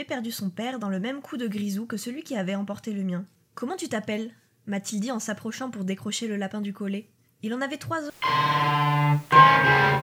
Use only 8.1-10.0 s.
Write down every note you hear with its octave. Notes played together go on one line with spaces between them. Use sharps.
D3 C6
D#3 C#4 C5
C#3 G3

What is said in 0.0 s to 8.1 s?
perdu son père dans le même coup de grisou que celui qui avait emporté le mien. Comment tu t'appelles? m'a-t-il dit en s'approchant pour décrocher le lapin du collet. Il en avait trois